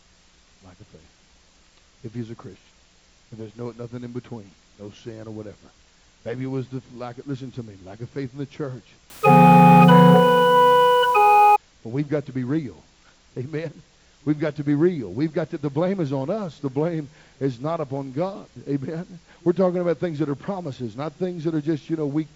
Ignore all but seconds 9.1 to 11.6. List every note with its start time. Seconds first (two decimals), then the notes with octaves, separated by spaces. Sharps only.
9.24 D3 F3 B3 G#4 G#5
9.88 B4 B5
11.15 G#4 G#5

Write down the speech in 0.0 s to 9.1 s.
Lack of faith if he's a Christian. If there's no nothing in between, no sin or whatever. Maybe it was the lack of, listen to me, lack of faith in the church.